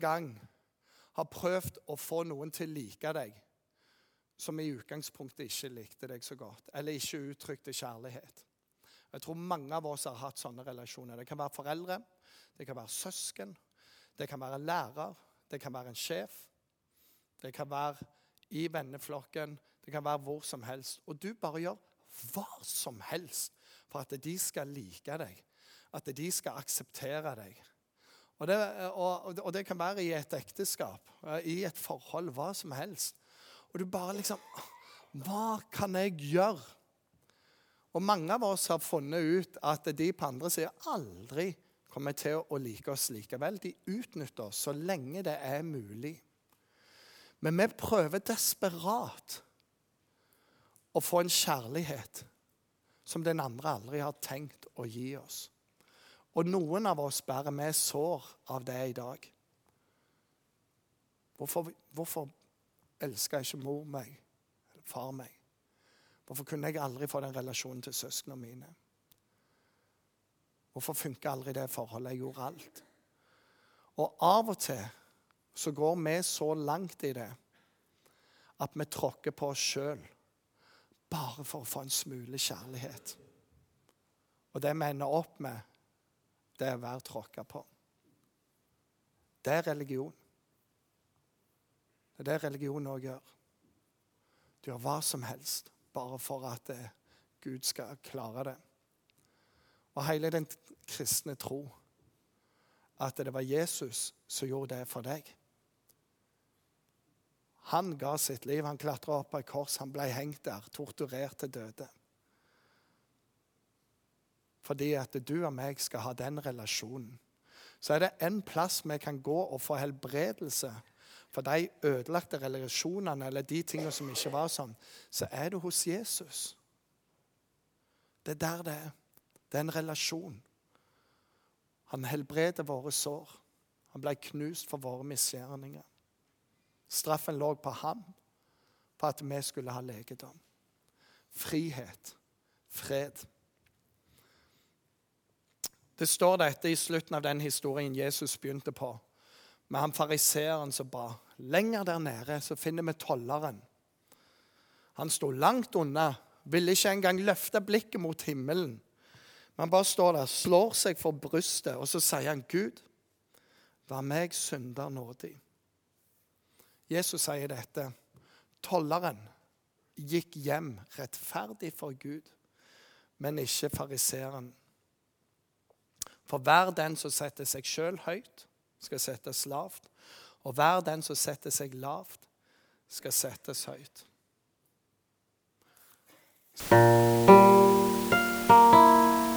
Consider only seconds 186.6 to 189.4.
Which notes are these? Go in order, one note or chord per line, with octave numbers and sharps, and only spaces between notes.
A#2
G3
F5
A#3
E4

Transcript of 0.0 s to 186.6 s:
gang har prøvd å få noen til å like deg som i utgangspunktet ikke likte deg så godt, eller ikke uttrykte kjærlighet. Jeg tror mange av oss har hatt sånne relasjoner. Det kan være foreldre, det kan være søsken, det kan være lærer, det kan være en sjef. Det kan være i venneflokken, det kan være hvor som helst. Og du bare gjør hva som helst for at de skal like deg, at de skal akseptere deg. Og det, og, og det kan være i et ekteskap, i et forhold, hva som helst. Og du bare liksom Hva kan jeg gjøre? Og mange av oss har funnet ut at de på andre sida aldri kommer til å like oss likevel. De utnytter oss så lenge det er mulig. Men vi prøver desperat å få en kjærlighet som den andre aldri har tenkt å gi oss. Og noen av oss bærer med sår av det i dag. Hvorfor, hvorfor elska ikke mor meg, eller far meg? Hvorfor kunne jeg aldri få den relasjonen til søsknene mine? Hvorfor funka aldri det forholdet? Jeg gjorde alt. Og av og til så går vi så langt i det at vi tråkker på oss sjøl bare for å få en smule kjærlighet. Og det vi ender opp med, det er å være tråkka på. Det er religion. Det er det religion òg gjør. Du gjør hva som helst bare for at eh, Gud skal klare det. Og hele den kristne tro at det var Jesus som gjorde det for deg. Han ga sitt liv. Han klatra opp på et kors, han ble hengt der, torturert til døde. Fordi at du og meg skal ha den relasjonen. Så er det en plass vi kan gå og få helbredelse for de ødelagte relasjonene eller de tingene som ikke var sånn, så er du hos Jesus. Det er der det er. Det er en relasjon. Han helbreder våre sår. Han ble knust for våre misgjerninger. Straffen lå på ham for at vi skulle ha legedom. Frihet. Fred. Det står dette i slutten av den historien Jesus begynte på med han fariseeren som ba. Lenger der nede så finner vi tolleren. Han sto langt unna, ville ikke engang løfte blikket mot himmelen. Men han bare står der, slår seg for brystet, og så sier han, 'Gud, vær meg synder nådig.' Jesus sier dette. Tolleren gikk hjem rettferdig for Gud, men ikke fariseeren. For hver den som setter seg sjøl høyt, skal settes lavt. Og hver den som setter seg lavt, skal settes høyt. Jeg